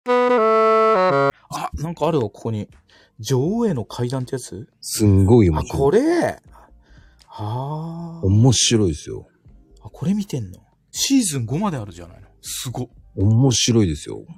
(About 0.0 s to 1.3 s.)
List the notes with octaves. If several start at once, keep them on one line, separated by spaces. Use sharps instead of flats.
B3
B3
A3
F#3
C#3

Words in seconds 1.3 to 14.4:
あ、なんかあるわ、ここに。女王への階段ってやつ？すんごい面あ、白い。これ？あー面白いですよ。あ。これ見てんの？シーズン5まであるじゃないの。すご。面白いですよ。